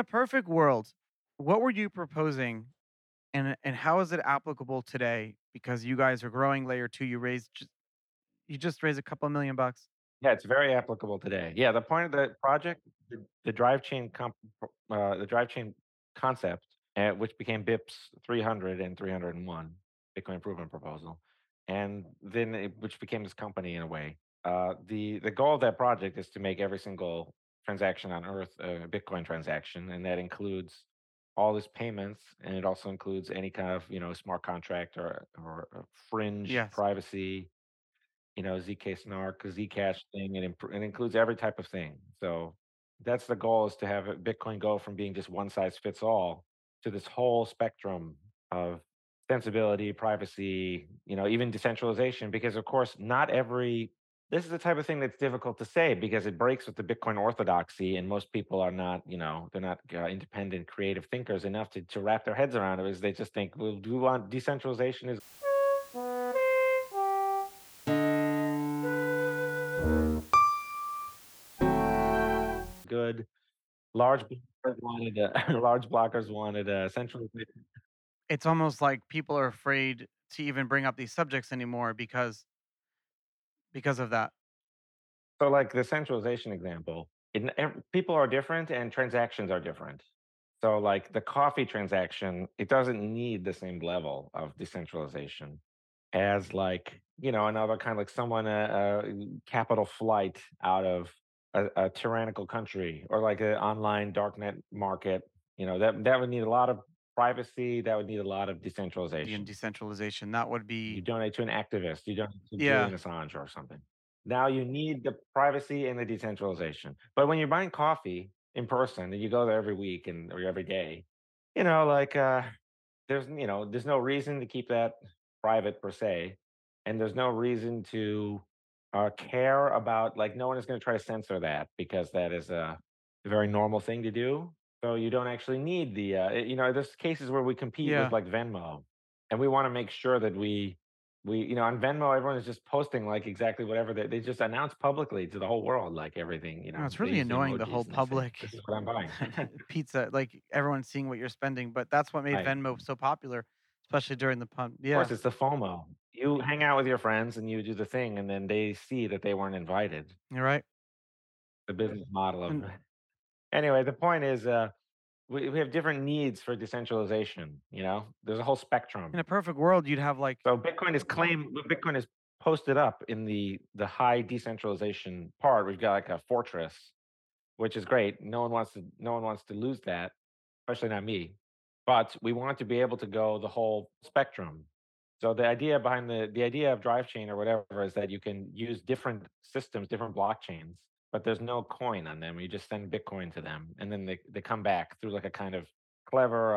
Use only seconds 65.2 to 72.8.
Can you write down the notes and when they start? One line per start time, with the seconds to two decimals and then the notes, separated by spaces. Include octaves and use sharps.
65.43 C#5
65.95 B3
66.34 C5
66.94 G4
67.87 D3 D#5
68.83 B4
69.77 D#2
70.33 D6
71.61 E1 D#3 F#3 A3 C4 E4 F#4 G5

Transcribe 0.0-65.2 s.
a perfect world, what were you proposing And and how is it applicable today? Because you guys are growing layer two. You raised just you just raised a couple of million bucks. Yeah, it's very applicable today. Yeah, the point of the project, the, the drive chain comp, uh, the drive chain concept, uh, which became BIP's 300 and 301 Bitcoin Improvement Proposal, and then it, which became this company in a way. Uh, the the goal of that project is to make every single transaction on Earth a Bitcoin transaction, and that includes all these payments, and it also includes any kind of you know smart contract or or fringe yes. privacy you know, zk snark, Zcash thing. It, imp- it includes every type of thing. So that's the goal is to have Bitcoin go from being just one size fits all to this whole spectrum of sensibility, privacy, you know, even decentralization. Because of course, not every this is the type of thing that's difficult to say because it breaks with the Bitcoin orthodoxy, and most people are not, you know, they're not uh, independent, creative thinkers enough to, to wrap their heads around it. Is they just think, well, do we want decentralization is